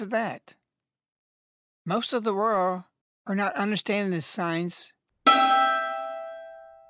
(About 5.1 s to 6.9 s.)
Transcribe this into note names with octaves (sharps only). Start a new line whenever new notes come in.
E5 G5